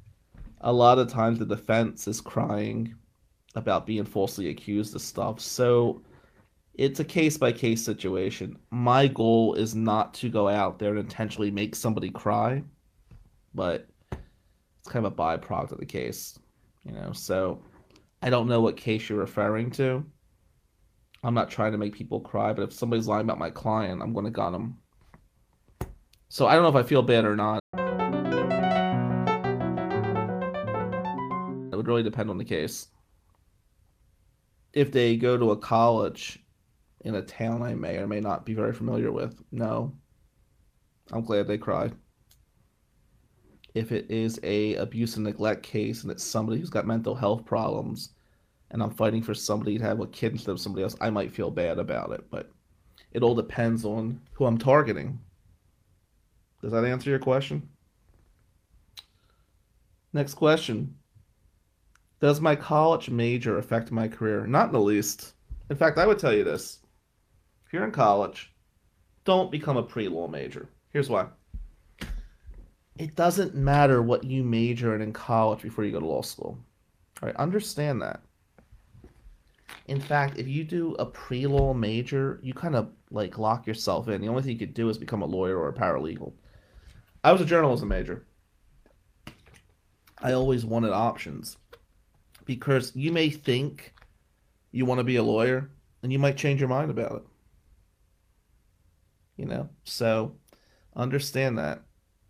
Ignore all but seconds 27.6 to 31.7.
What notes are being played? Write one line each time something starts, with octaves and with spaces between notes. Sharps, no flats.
F#3 C5
B4
F#3
A4
C3 D4
C3 E4
B4
C5
F#3
E5
F#3 F#5
E5
F#3 F#5
B2
F#3
F#3 A4
B2 G4
F#3 E4
F#3 E4
G4
A2
G4
F#3 A4
F#3 B4
C5
F#3
D5
A2 C5
A4
F#3 B4
C5
F#3
A5
C3 B5
F#3 C6
C3